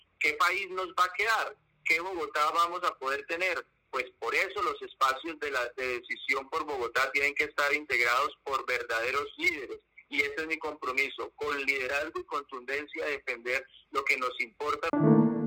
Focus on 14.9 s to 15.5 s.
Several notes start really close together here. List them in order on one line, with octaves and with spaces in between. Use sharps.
D4 E4 D#3 A3 A#3